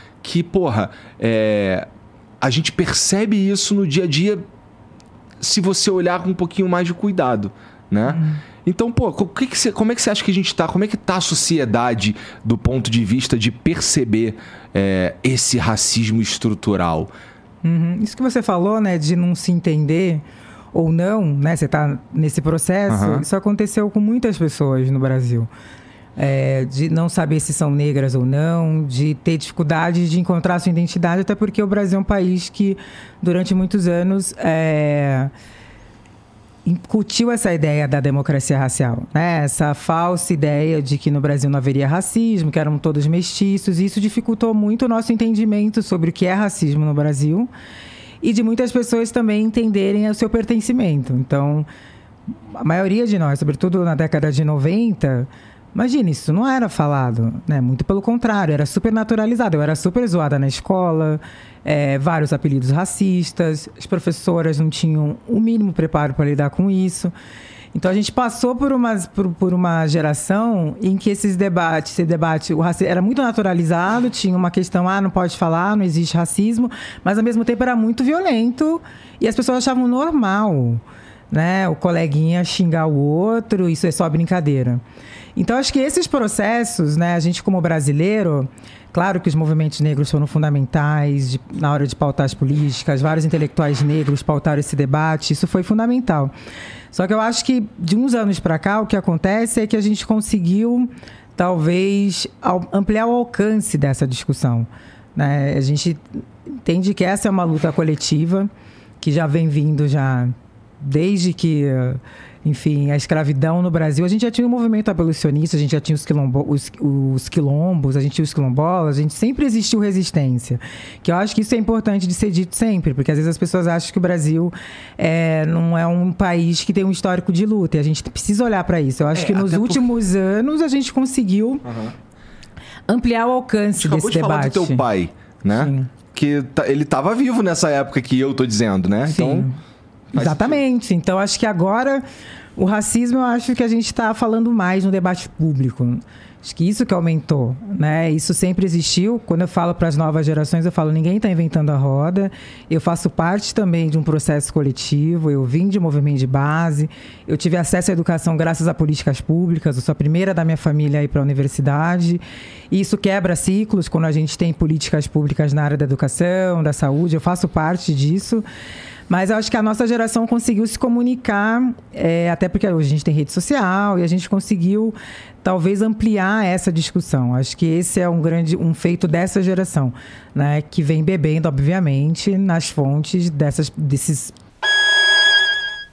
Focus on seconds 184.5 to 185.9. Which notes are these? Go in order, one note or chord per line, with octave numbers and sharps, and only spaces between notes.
G#6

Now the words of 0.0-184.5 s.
que, porra, é, a gente percebe isso no dia a dia se você olhar com um pouquinho mais de cuidado, né? Uhum. Então, pô, que que como é que você acha que a gente está? Como é que está a sociedade do ponto de vista de perceber é, esse racismo estrutural? Uhum. Isso que você falou, né, de não se entender ou não, né? Você está nesse processo. Uhum. Isso aconteceu com muitas pessoas no Brasil. É, de não saber se são negras ou não, de ter dificuldade de encontrar sua identidade, até porque o Brasil é um país que, durante muitos anos, é, incutiu essa ideia da democracia racial, né? Essa falsa ideia de que no Brasil não haveria racismo, que eram todos mestiços. E isso dificultou muito o nosso entendimento sobre o que é racismo no Brasil e de muitas pessoas também entenderem o seu pertencimento. Então, a maioria de nós, sobretudo na década de 90, Imagina, isso não era falado, né? Muito pelo contrário, era super naturalizado. Eu era super zoada na escola, é, vários apelidos racistas, as professoras não tinham o mínimo preparo para lidar com isso. Então a gente passou por uma, por, por, uma geração em que esses debates, esse debate, o racismo era muito naturalizado, tinha uma questão, ah, não pode falar, não existe racismo, mas ao mesmo tempo era muito violento e as pessoas achavam normal, né? O coleguinha xingar o outro, isso é só brincadeira. Então, acho que esses processos, né, a gente como brasileiro, claro que os movimentos negros foram fundamentais de, na hora de pautar as políticas, vários intelectuais negros pautaram esse debate, isso foi fundamental. Só que eu acho que de uns anos para cá, o que acontece é que a gente conseguiu, talvez, ampliar o alcance dessa discussão. Né? A gente entende que essa é uma luta coletiva que já vem vindo já desde que enfim, a escravidão no Brasil, a gente já tinha um movimento abolicionista, a gente já tinha os, quilombo, os, os, quilombos, a gente tinha os quilombolas, a gente sempre existiu resistência. Que eu acho que isso é importante de ser dito sempre, porque às vezes as pessoas acham que o Brasil é, não é um país que tem um histórico de luta, e a gente precisa olhar para isso. Eu acho é, que nos últimos por... anos a gente conseguiu uhum. ampliar o alcance desse de debate. Falar do teu pai, né? Sim. Que tá, ele estava vivo nessa época que eu tô dizendo, né? Sim. Então Exatamente. Então, acho que agora o racismo, eu acho que a gente está falando mais no debate público. Acho que isso que aumentou, né? Isso sempre existiu. Quando eu falo para as novas gerações, eu falo ninguém está inventando a roda. Eu faço parte também de um processo coletivo. Eu vim de movimento de base. Eu tive acesso à educação graças a políticas públicas. Eu sou a primeira da minha família a ir para a universidade. E isso quebra ciclos quando a gente tem políticas públicas na área da educação, da saúde. Eu faço parte disso. Mas eu acho que a nossa geração conseguiu se comunicar, é, até porque hoje a gente tem rede social e a gente conseguiu talvez ampliar essa discussão. Acho que esse é um grande um feito dessa geração, né, que vem bebendo, obviamente, nas fontes dessas, desses